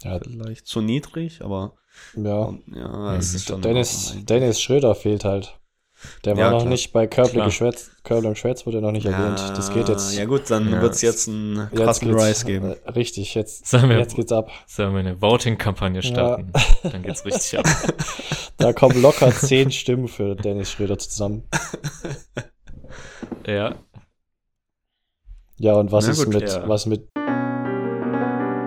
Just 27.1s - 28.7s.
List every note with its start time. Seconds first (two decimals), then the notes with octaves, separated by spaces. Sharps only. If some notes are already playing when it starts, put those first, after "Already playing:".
27.16 D4
27.27 B2 C#4
27.65 G3 G4
27.84 A#3
28.02 B2 A#3
28.13 C#4
28.21 B3
28.39 G3 D4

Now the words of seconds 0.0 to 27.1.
Ja. vielleicht zu niedrig, aber Ja. ja, Mhm. Dennis, Dennis Schröder fehlt halt. Der war Ja, noch klar. nicht bei Körbler Klar. geschwätzt. Körbler und Schwätz wurde noch nicht erwähnt. Das geht jetzt. Ja gut, dann Ja. wird es jetzt einen jetzt krassen geht's, Rise geben. äh, Richtig, jetzt, Sollen wir- jetzt geht's ab. sollen wir eine Voting-Kampagne starten? Dann geht's richtig ab. Da kommen locker zehn Stimmen für Dennis Schröder zusammen. Ja, Ja, und was Na ist gut, mit, ja. was mit,